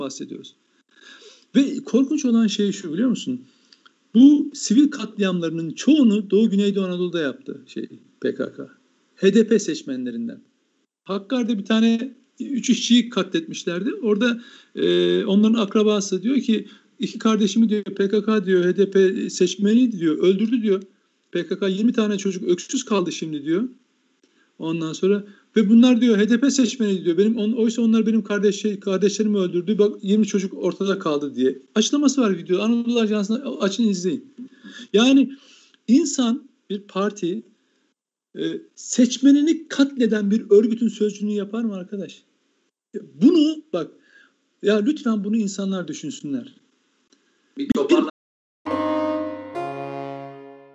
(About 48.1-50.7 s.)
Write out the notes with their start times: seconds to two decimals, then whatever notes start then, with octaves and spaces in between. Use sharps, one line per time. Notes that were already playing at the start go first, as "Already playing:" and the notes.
48.66 G2 C4 D#4
49.55 C#3 F4